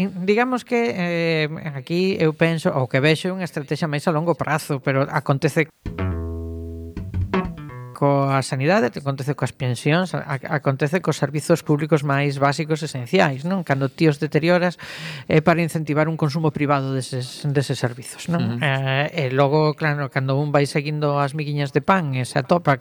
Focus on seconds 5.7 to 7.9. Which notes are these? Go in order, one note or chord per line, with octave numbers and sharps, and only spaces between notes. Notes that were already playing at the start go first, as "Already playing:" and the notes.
E2
F#2
E2
F#2
F#2
G2
F#3
E3
D3
B2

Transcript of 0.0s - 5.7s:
digamos que eh, aquí eu penso, o que vexo é unha estrategia máis a longo prazo, pero acontece